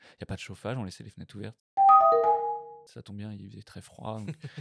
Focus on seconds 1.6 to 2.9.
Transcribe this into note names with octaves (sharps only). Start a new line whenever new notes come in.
G5
D#6
E5
A#4
G#5